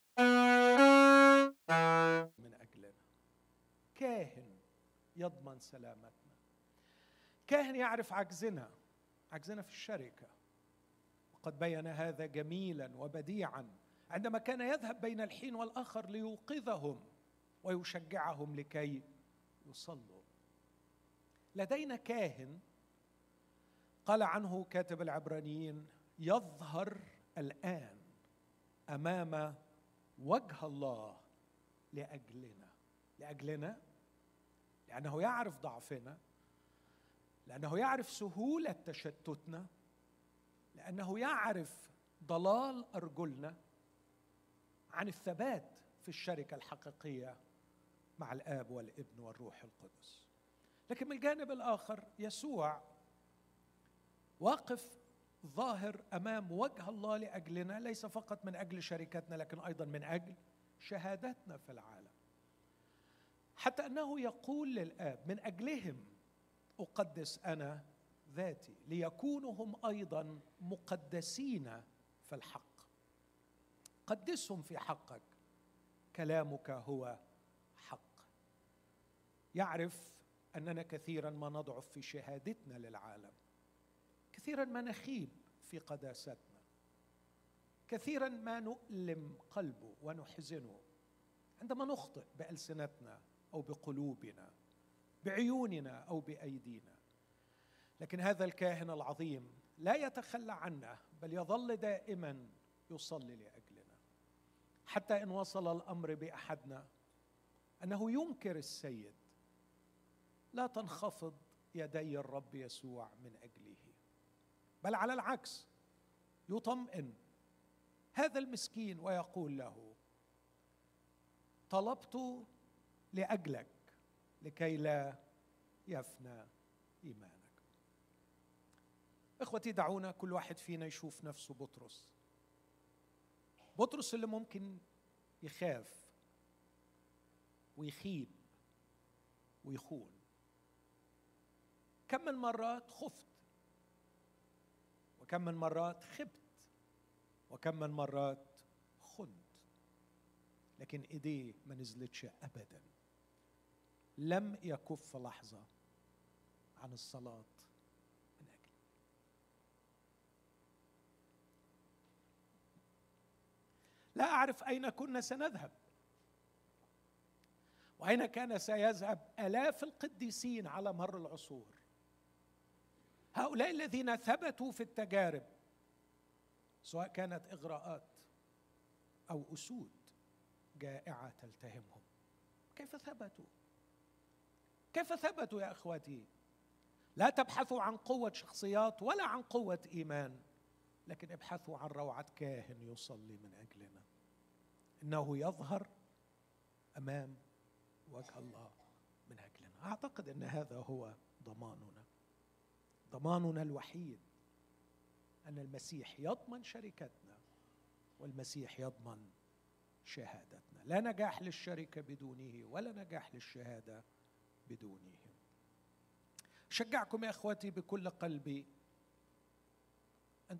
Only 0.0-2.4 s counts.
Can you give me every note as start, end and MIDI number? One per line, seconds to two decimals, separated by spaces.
0.18 0.72 59
0.77 1.42 61
1.69 2.18 52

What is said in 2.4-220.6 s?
من أجلنا. كاهن يضمن سلامتنا. كاهن يعرف عجزنا عجزنا في الشركة. وقد بين هذا جميلا وبديعا. عندما كان يذهب بين الحين والآخر ليوقظهم ويشجعهم لكي يصلوا. لدينا كاهن قال عنه كاتب العبرانيين يظهر الآن أمام وجه الله لأجلنا. لأجلنا؟ لأنه يعرف ضعفنا لأنه يعرف سهولة تشتتنا لأنه يعرف ضلال أرجلنا عن الثبات في الشركة الحقيقية مع الآب والابن والروح القدس. لكن من الجانب الآخر يسوع واقف ظاهر أمام وجه الله لأجلنا ليس فقط من أجل شركتنا لكن أيضا من أجل شهادتنا في العالم. حتى أنه يقول للآب من أجلهم أقدس أنا ذاتي ليكونوا هم أيضا مقدسين في الحق. قدسهم في حقك كلامك هو حق. يعرف أننا كثيرا ما نضعف في شهادتنا للعالم. كثيرا ما نخيب في قداستنا. كثيرا ما نؤلم قلبه ونحزنه عندما نخطئ بألسنتنا أو بقلوبنا بعيوننا أو بأيدينا. لكن هذا الكاهن العظيم لا يتخلى عنا بل يظل دائما يصلي لأجلنا. حتى إن وصل الأمر بأحدنا أنه ينكر السيد لا تنخفض يدي الرب يسوع من أجله بل على العكس يطمئن. هذا المسكين ويقول له طلبت لأجلك لكي لا يفنى إيمانك. إخوتي دعونا كل واحد فينا يشوف نفسه بطرس. بطرس اللي ممكن يخاف ويخيب ويخون. كم من مرات خفت وكم من مرات خبت وكم من مرات خنت لكن ايديه ما نزلتش ابدا. لم يكف لحظة عن الصلاة من أجلي. لا أعرف أين كنا سنذهب وأين كان سيذهب آلاف القديسين على مر العصور. هؤلاء الذين ثبتوا في التجارب سواء كانت إغراءات أو أسود جائعة تلتهمهم. كيف ثبتوا؟ كيف ثبتوا يا إخوتي؟ لا تبحثوا عن قوة شخصيات ولا عن قوة إيمان لكن ابحثوا عن روعة كاهن يصلي من أجلنا. إنه يظهر أمام وجه الله من أجلنا. أعتقد إن هذا هو ضماننا. ضماننا الوحيد أن المسيح يضمن شركتنا والمسيح يضمن شهادتنا. لا نجاح للشركة بدونه ولا نجاح للشهادة بدونه. شجعكم يا إخوتي بكل قلبي أن